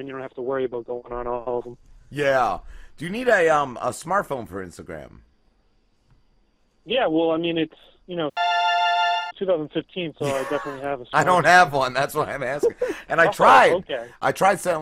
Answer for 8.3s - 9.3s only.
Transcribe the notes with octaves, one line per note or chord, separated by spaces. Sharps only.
F5 A5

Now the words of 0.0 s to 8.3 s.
then you don't have to worry about going on all of them. Yeah. Do you need a um a smartphone for Instagram? Yeah, well, I mean, it's, you know,